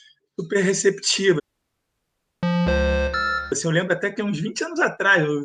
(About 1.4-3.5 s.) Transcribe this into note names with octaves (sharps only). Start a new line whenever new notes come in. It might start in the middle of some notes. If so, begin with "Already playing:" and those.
F3
C#2 C5
E6 F6 A6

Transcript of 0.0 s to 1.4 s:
super receptiva.